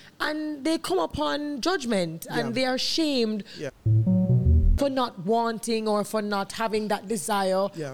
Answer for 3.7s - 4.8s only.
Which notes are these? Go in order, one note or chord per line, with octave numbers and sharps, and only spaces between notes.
A2
F#3
B2
D#2
D1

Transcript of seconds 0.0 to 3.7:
And they come upon judgment Yeah. and they are shamed Yeah.